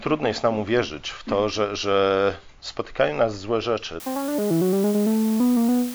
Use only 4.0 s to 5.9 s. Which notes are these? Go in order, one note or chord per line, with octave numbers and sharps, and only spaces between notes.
C4
C#4
D4
G#3
E3
F#3
G3
G#3
G#3
A3
B3
A#3
B3